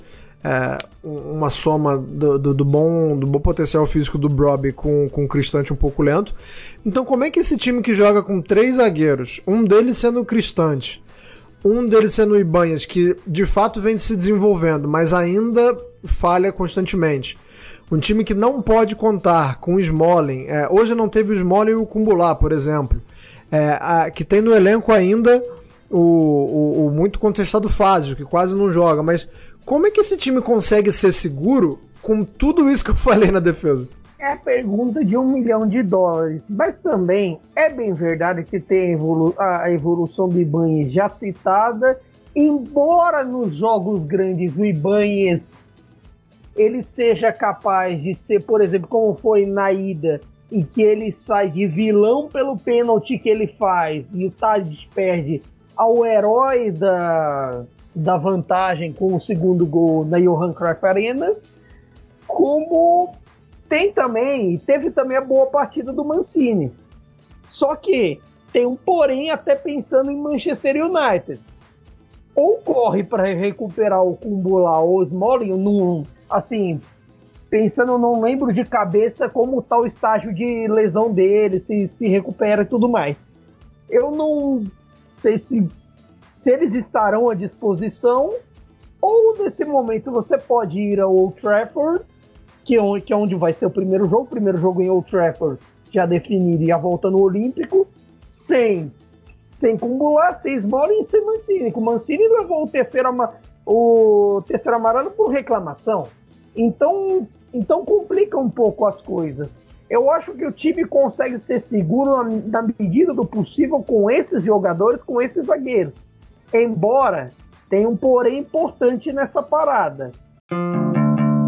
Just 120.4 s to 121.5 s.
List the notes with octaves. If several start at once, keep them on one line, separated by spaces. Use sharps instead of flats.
F3
D2
D2
D2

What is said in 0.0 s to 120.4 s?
é, uma soma do, do, do, bom, do bom potencial físico do Broby com, com o Cristante um pouco lento. Então, como é que esse time que joga com três zagueiros, um deles sendo o Cristante, um deles sendo o Ibanhas, que de fato vem se desenvolvendo, mas ainda falha constantemente um time que não pode contar com o Smalling. É, hoje não teve o Smalling e o Kumbulá, por exemplo. É, a, que tem no elenco ainda o, o, o, muito contestado Fázio, que quase não joga. Mas como é que esse time consegue ser seguro com tudo isso que eu falei na defesa? É a pergunta de um milhão de dólares. Mas também é bem verdade que tem evolu a evolução do Ibanez já citada. Embora nos jogos grandes o Ibanez ele seja capaz de ser, por exemplo, como foi na ida, em que ele sai de vilão pelo pênalti que ele faz e o Tadic perde ao herói da, da vantagem com o segundo gol na Johan Cruyff Arena, como tem também, e teve também a boa partida do Mancini. Só que tem um porém até pensando em Manchester United. Ou corre para recuperar o Kumbula ou o Smalling assim, pensando, não lembro de cabeça como está o estágio de lesão dele, se se recupera e tudo mais. Eu não sei se, se eles estarão à disposição ou nesse momento você pode ir ao Old Trafford, que é, que é onde vai ser o primeiro jogo. O primeiro jogo em Old Trafford já definiria a volta no Olímpico, sem sem cumular, sem Smalling e sem Mancini. Com Mancini levou o terceiro, o terceiro amarelo por reclamação. Então, então complica um pouco as coisas. Eu acho que o time consegue ser seguro na, medida do possível com esses jogadores, com esses zagueiros. Embora tenha um porém importante nessa parada.